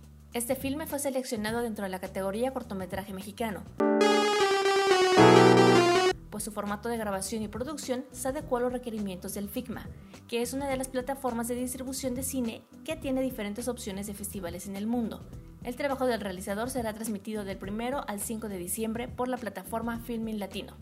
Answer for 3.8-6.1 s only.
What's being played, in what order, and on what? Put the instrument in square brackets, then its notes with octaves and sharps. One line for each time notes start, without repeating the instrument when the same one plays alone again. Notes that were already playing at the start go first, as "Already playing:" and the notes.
Already playing: [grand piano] A3 D4 G4
[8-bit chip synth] G#4
G4
G4
F#4
[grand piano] B2 F#3 B3 E4 A4 [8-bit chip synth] G#4
[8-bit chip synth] G4
G4
F4
F#4